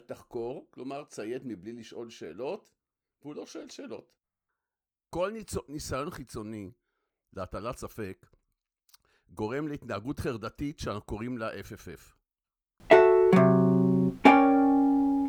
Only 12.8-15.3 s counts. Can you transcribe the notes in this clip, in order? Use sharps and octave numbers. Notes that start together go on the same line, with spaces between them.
F#4 A4 E5
C3 F#3
C#4 A#4 C#5 D5 G5